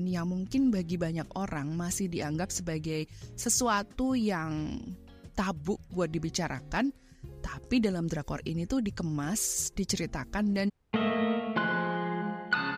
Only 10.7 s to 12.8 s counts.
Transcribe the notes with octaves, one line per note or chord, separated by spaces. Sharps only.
A3 A#3 D#5 E5
F3 G#3 C6 F#6
C#3 A5 D#6 F#6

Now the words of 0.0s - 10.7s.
yang mungkin bagi banyak orang masih dianggap sebagai sesuatu yang tabu buat dibicarakan, tapi dalam drakor ini tuh dikemas, diceritakan dan